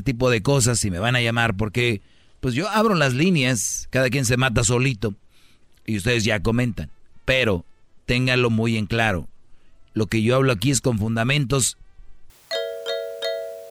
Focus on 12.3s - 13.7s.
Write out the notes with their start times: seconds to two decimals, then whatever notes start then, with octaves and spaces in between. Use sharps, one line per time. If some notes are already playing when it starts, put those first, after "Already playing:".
12.51 A#4 C#5 E5
12.86 A#4 C#5 E5
13.22 A#4 C#5 E5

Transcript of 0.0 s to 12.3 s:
tipo de cosas, si me van a llamar, porque pues yo abro las líneas, cada quien se mata solito y ustedes ya comentan, pero ténganlo muy en claro. Lo que yo hablo aquí es con fundamentos